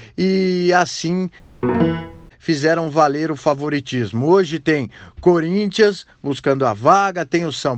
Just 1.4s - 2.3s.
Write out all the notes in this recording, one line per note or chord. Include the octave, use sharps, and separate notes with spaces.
B2
F#2
A#3
E3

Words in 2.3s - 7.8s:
fizeram valer o favoritismo. Hoje tem Corinthians buscando a vaga, tem o São